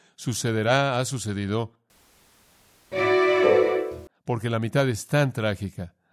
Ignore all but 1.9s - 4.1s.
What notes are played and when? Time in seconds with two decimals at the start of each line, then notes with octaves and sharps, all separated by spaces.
2.96 E4 F#4 D5
3.43 A4 B4 C5